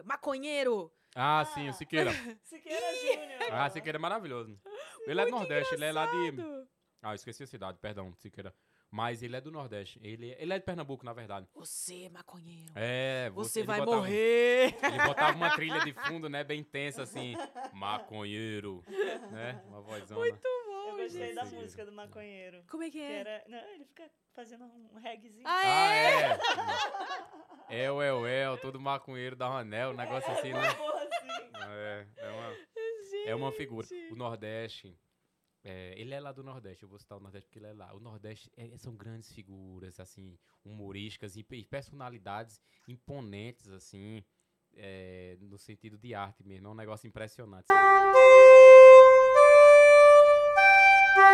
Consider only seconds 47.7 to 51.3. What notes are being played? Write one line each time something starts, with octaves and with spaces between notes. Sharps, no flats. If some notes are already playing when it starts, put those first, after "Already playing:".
Already playing: G4
C5
D5
G5
G4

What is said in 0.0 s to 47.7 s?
Maconheiro! Ah, sim, o Siqueira. Siqueira Júnior. Ah, Siqueira é maravilhoso. Ele é do Nordeste, ele é lá de. Engraçado. Ah, eu esqueci a cidade, perdão, Siqueira. Mas ele é do Nordeste. Ele, ele é de Pernambuco, na verdade. Você, maconheiro. É, Você vai botava- morrer! Ele botava uma trilha de fundo, né? Bem tensa, assim. Maconheiro. Né? Uma vozona. Muito Eu gostei da Siqueira. música do maconheiro. Como é que Que é? era... Não, ele fica fazendo um reggaezinho. Ah, Ah, é? é. El, el, el, todo maconheiro dá um anel, um negócio assim, né? Porra, assim. É, é uma, é uma figura. O Nordeste, é, ele é lá do Nordeste, eu vou citar o Nordeste porque ele é lá. O Nordeste é- são grandes figuras, assim, humorísticas e e personalidades imponentes, assim, é, no sentido de arte mesmo. É um negócio impressionante.